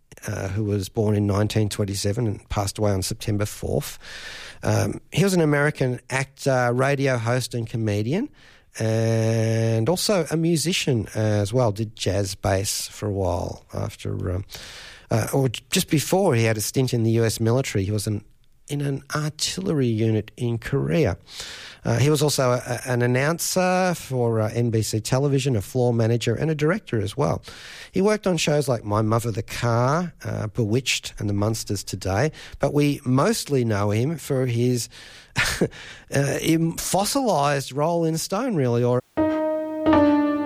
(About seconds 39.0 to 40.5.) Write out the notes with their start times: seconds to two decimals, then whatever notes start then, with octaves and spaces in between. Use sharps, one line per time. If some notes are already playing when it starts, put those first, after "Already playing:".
39.17 D#4
39.86 D#4
39.93 D4